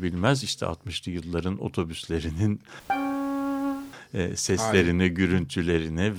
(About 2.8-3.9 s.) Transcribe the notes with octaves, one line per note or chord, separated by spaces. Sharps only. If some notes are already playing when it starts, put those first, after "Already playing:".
C#4 G5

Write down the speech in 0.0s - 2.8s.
bilmez. İşte 60'lı yılların otobüslerinin